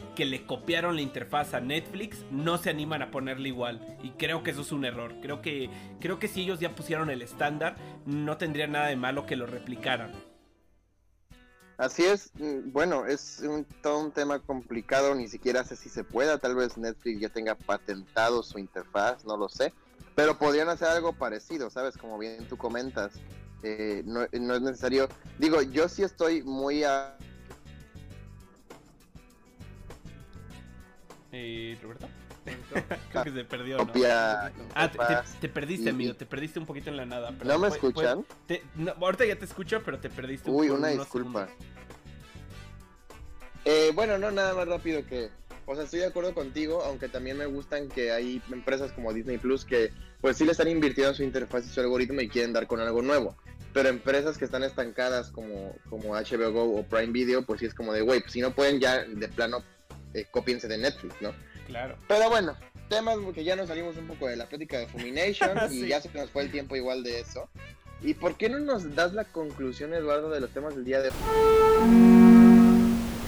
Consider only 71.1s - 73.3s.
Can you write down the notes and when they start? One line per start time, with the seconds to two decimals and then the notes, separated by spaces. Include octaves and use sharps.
71.25 A4
71.80 F#3 A#3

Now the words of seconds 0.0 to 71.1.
que le copiaron la interfaz a Netflix, no se animan a ponerle igual. Y creo que eso es un error. Creo que. Creo que si ellos ya pusieron el estándar, no tendría nada de malo que lo replicaran. Así es, bueno, es un, todo un tema complicado, ni siquiera sé si se pueda, tal vez Netflix ya tenga patentado su interfaz, no lo sé, pero podrían hacer algo parecido, ¿sabes? Como bien tú comentas, eh, no, no es necesario, digo, yo sí estoy muy a... Eh, Roberto. Creo que se perdió, ¿no? copia Ah, te, perdiste, Y- amigo, te perdiste un poquito en la nada. ¿No me escuchan? te- no, ahorita ya te escucho, pero te perdiste Uy, por una unos disculpa. Eh, bueno, no, nada más rápido que, o sea, estoy de acuerdo contigo, aunque también me gustan que hay empresas como Disney Plus que, pues sí le están invirtiendo en su interfaz y su algoritmo y quieren dar con algo nuevo. Pero empresas que están estancadas como, como HBO Go o Prime Video, pues sí es como de, güey, pues si no pueden ya de plano, eh, cópiense de Netflix, ¿no? Claro. Pero bueno, temas que ya nos salimos un poco de la plática de Fumination y Sí. ya se nos fue el tiempo igual de eso. ¿Y por qué no nos das la conclusión, Eduardo, de los temas del día de